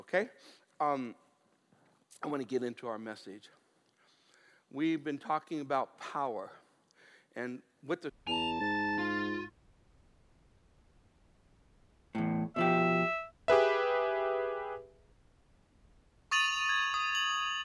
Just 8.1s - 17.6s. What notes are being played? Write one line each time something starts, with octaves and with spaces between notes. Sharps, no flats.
E2 G#5 A5 F7
G#2 A6
F4
E2 A2
B2 F3 G4 E5
G4 G#4 B4 E5
C#6 D#6 A6 D#7 F7 F#7
G#6
D#6
F#7